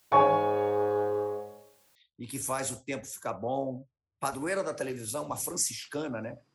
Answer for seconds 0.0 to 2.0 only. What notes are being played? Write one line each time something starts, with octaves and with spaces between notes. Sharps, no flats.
G#2 C#5 G#5 C#6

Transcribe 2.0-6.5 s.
e que faz o tempo ficar bom. Padroeira da televisão, uma franciscana, né?